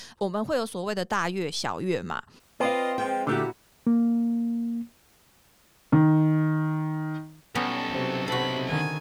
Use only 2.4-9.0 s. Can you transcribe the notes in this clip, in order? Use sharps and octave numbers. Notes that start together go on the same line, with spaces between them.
C4 F4 B4 D5 D#5 F5
F3 G#3 G5
A#2 D3 A3 E4 F#4 G4
A#3
D#3
B1 G3 B3 C#4 A4
C3 F#3
C3 F#4 A4 B5
D3 D#3 G#5